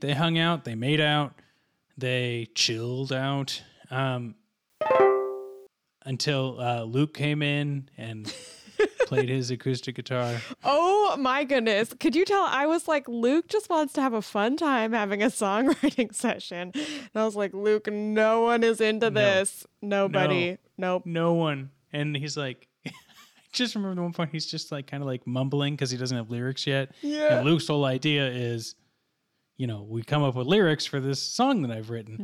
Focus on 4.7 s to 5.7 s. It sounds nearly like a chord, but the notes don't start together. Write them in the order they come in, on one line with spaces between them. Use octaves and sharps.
D#5 A5 C5 E5 G4